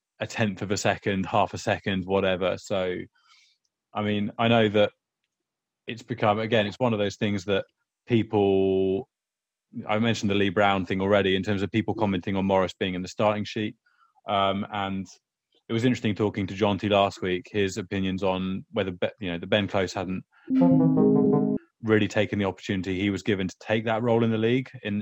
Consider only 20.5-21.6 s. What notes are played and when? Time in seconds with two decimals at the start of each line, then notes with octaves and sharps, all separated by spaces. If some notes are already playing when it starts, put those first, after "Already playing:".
Already playing: C4
20.61 F3
20.71 D#3
20.79 E3
20.96 D#3 G#3
21.15 D3
21.24 G#3
21.32 D3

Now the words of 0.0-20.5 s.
a tenth of a second, half a second, whatever. So, I mean, I know that it's become again, it's one of those things that people. I mentioned the Lee Brown thing already in terms of people commenting on Morris being in the starting sheet. Um, and it was interesting talking to Jonty last week. His opinions on whether you know the Ben Close hadn't